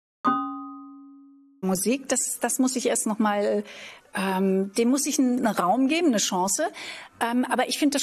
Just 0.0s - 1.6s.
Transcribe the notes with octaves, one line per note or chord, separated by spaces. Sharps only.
C#4 C6 D#6